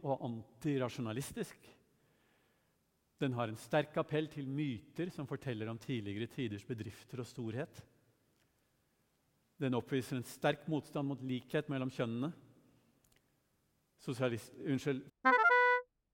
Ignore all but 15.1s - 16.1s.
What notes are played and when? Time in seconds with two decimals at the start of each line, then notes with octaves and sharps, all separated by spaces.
15.25 C4
15.31 B4
15.38 A4
15.44 F5
15.50 B4